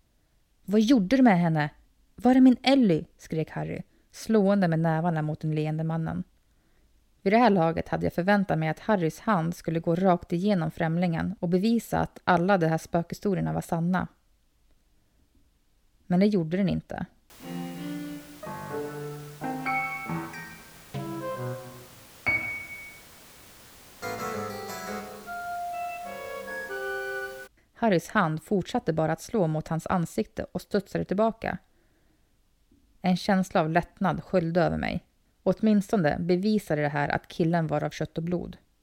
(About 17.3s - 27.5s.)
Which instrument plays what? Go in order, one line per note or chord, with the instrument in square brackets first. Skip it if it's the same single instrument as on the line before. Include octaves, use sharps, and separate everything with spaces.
[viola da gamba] D#3 F3 C4
D4
[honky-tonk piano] G1 D#5
D3 A4
D#3 C4
G5 C#6 E6 C#7 D7
E2 A2
[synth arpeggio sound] G6 A#6 D7
[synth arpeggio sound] C#3 G3 [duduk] E4
[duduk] C5
B2
[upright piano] C#7
[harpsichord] A1 A#3 B3 F4
A#2 D3 E3 A3 B3
G#2 D3
G4
F#3 E4 D5
D2 G#3 F#4
[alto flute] F5 [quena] F6
[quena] E5
[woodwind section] F#2 G3 [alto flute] C5 [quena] C#5
[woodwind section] D3 A#3 D4 [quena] G#6
[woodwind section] G4 [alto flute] C5 [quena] F#6